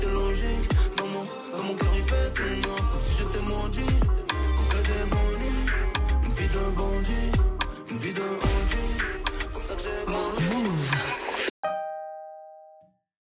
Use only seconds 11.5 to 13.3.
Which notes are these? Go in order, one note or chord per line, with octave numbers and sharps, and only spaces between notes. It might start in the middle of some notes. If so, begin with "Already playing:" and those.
D#5 G5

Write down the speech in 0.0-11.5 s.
c'est logique. Dans mon, dans mon cœur, il fait tout noir, comme si j'étais maudit. Comme que des bannis, une vie de bandit, une vie de bandit. Comme ça que j'ai grandi.